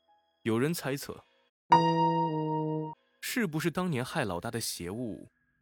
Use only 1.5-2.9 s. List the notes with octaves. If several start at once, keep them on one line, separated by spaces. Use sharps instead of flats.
E3 A#5
D#3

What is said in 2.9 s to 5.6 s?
是不是当年害老大的邪物